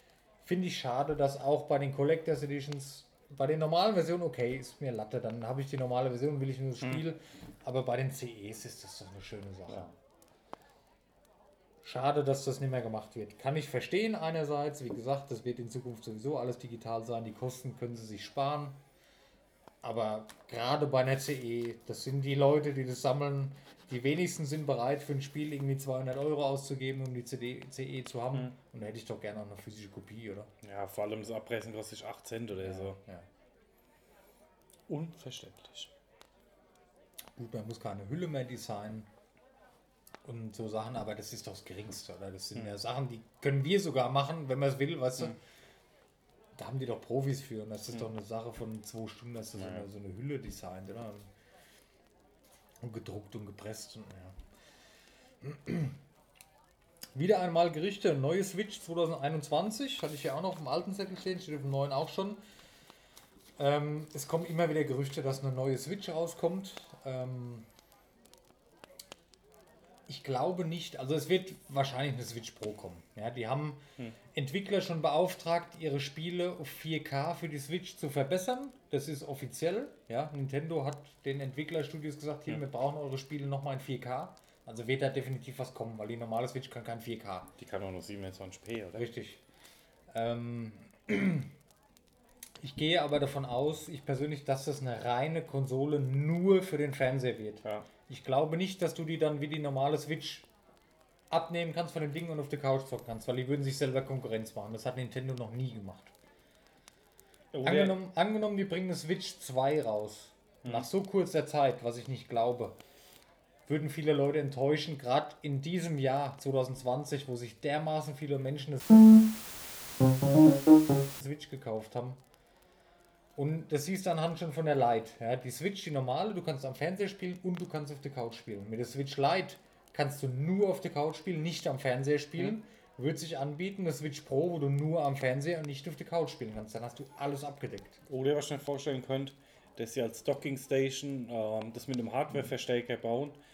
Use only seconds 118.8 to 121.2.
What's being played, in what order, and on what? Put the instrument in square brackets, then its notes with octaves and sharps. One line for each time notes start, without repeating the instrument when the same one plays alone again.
[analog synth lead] A3
C3
C#3
D#3
C#3
D#3
C#3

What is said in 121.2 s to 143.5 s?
Switch gekauft haben. Und das siehst du anhand schon von der Lite. Ja, die Switch, die normale, du kannst am Fernseher spielen und du kannst auf der Couch spielen. Mit der Switch Lite kannst du nur auf der Couch spielen, nicht am Fernseher spielen. Wird sich anbieten, eine Switch Pro, wo du nur am Fernseher und nicht auf der Couch spielen kannst. Dann hast du alles abgedeckt. Oder was ich mir vorstellen könnte, dass sie als Docking Station ähm, das mit einem Hardware-Verstärker bauen